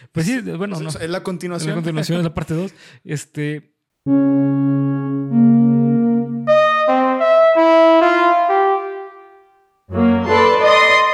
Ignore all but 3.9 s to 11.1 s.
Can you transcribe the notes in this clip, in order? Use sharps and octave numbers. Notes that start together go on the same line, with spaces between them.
C#3 C#4
A#3
D#5
C4
E5
E4
F4
G4
F#2 F#3 A#3
A4 B4 D5 A5 C6
D5 D#5 C6 D#6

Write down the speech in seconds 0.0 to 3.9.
Pues sí, bueno, no. Es la continuación. Es la continuación, es la parte 2. Este,